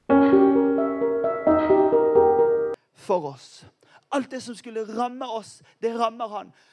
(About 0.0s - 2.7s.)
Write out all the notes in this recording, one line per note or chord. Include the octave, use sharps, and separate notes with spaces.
C#4 A#4
G4
A#4
E5
A#4
E5
D#4 E5
G4
A#4
G4 A#4
A#4